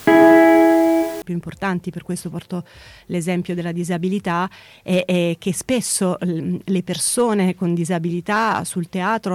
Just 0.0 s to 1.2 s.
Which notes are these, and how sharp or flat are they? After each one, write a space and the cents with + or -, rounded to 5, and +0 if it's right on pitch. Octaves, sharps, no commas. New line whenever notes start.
E4 +0 G#4 +0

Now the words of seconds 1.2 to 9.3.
più importanti, per questo porto l'esempio della disabilità, è, è che spesso le persone con disabilità sul teatro